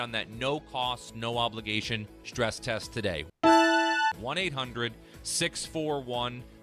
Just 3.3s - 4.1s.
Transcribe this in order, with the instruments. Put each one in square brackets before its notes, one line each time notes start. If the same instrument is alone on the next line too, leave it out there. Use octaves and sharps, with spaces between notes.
[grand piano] E4 [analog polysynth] A5 F#6